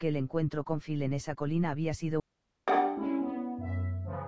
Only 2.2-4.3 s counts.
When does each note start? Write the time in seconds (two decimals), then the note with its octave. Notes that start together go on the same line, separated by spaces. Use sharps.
2.68 G3 D4 F#5
2.97 G#3 C#4 E4
3.21 B3
3.58 F#2 E5
4.04 C#3 E3 F3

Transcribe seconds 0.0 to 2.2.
que el encuentro con Phil en esa colina había sido